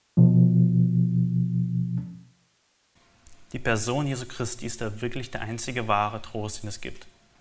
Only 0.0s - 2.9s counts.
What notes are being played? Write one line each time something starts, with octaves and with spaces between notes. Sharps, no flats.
B2 F3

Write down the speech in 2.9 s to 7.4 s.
Die Person Jesu Christi ist da wirklich der einzige wahre Trost, den es gibt.